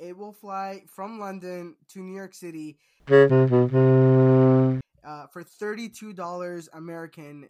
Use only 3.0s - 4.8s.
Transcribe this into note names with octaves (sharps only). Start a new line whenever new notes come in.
C#3
C3
B2
C3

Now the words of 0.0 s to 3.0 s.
It will fly from London to New York City